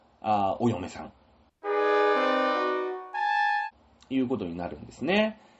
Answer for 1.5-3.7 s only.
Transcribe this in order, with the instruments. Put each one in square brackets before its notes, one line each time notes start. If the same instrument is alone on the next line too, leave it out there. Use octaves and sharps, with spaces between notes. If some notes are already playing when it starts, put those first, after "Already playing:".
[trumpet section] D#4 B4 D5 [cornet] G#4
[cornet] C4
F#4
[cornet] G#5 [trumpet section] A5